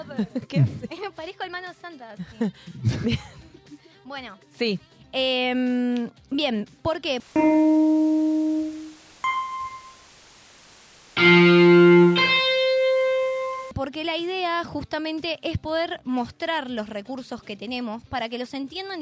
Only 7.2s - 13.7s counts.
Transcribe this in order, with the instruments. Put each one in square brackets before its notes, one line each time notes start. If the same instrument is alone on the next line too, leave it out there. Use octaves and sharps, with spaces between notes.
[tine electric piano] D#4
C6
[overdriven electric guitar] F3
C5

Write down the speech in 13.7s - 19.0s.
Porque la idea justamente es poder mostrar los recursos que tenemos para que los entiendan